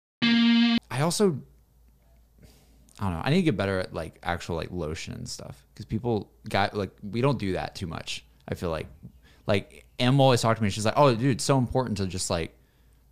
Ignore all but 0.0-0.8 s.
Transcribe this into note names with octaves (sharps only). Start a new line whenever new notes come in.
A#3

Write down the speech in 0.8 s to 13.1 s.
I also I don't know. I need to get better at like actual like lotion and stuff because people got like we don't do that too much. I feel like like Em always talked to me. She's like, "Oh, dude, it's so important to just like,